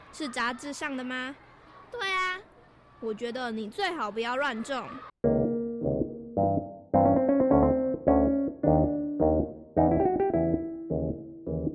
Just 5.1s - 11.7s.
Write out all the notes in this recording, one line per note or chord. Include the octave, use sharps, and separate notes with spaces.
C#2 C3 D#3 A#3
C#2 C3 D#3
G2 E3
G2 E3 C4
C#4
C4
C#4
C4
D2 D3 C#4
C4
D2 D3 C#4
D#2 D#3 D4
D#2 D#3
E2 C#3 E3 D#4
E4
G4
F#4
G4
E2 C#3 E3 E4
D#2 C#3 E3
D#2 C#3 E3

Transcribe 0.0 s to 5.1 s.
是杂志上的吗？对啊，我觉得你最好不要乱种。